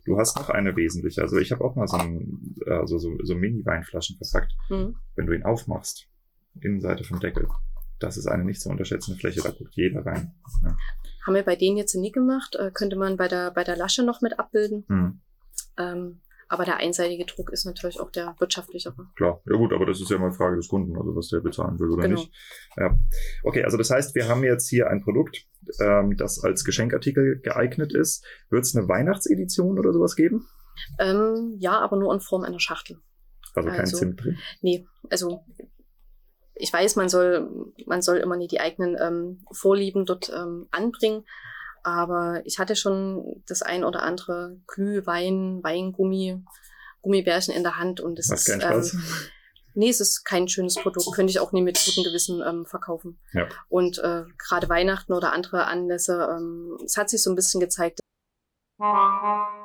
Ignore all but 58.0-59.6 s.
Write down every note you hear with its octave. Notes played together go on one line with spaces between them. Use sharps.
G#3
G3
G#3